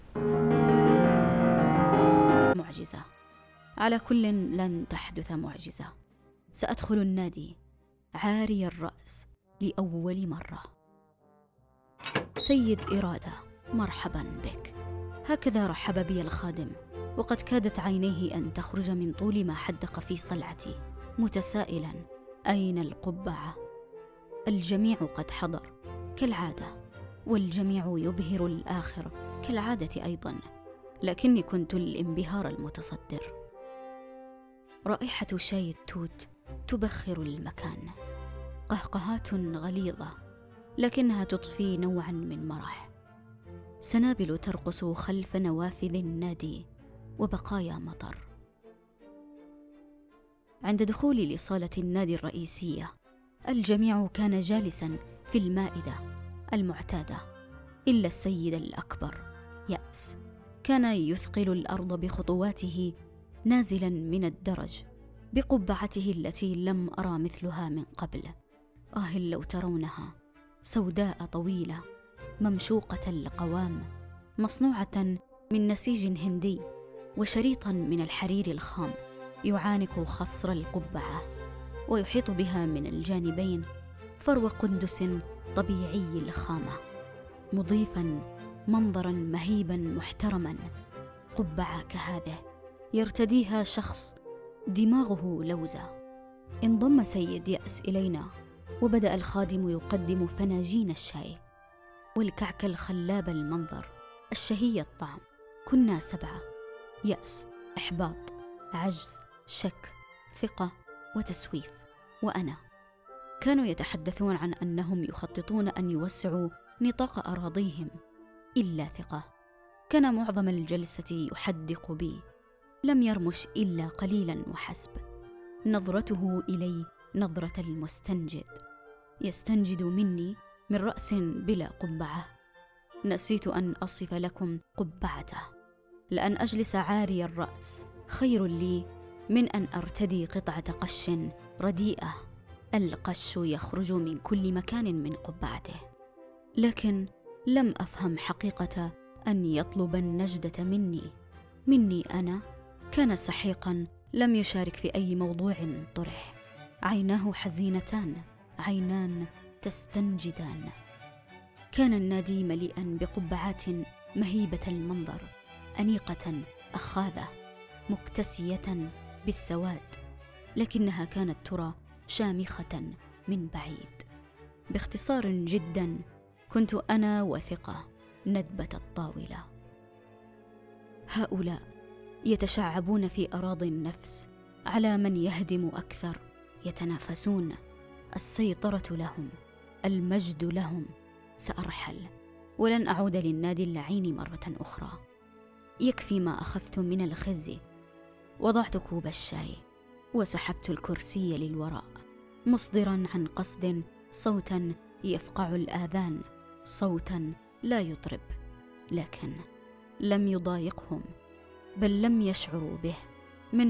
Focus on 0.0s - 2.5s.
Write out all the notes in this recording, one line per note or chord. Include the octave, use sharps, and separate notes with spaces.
D#2 G#3
D#2
D#3 A#3
D#3 G#3
F3 A#3
C2
A#2
C2
D#3
F2
C3 D#4 G#4
F2
G#2 C4 F4